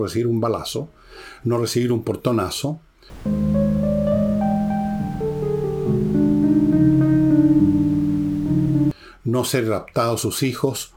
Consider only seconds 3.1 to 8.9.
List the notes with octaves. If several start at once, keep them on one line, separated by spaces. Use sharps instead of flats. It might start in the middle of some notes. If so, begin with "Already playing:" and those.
D#2 D#3 G#3 C5
C#5
D5
D5
A2 E3 G#3 D#5
G5
G5
F2 D3 F#3
A4
G#4
G4
F2 C3 D#3 G#3 F#4
D4
D#4
E2 C#3 F3 D#4
D#4
D4
G2 D#3 G3
E2 C#3 F3 D#4
D4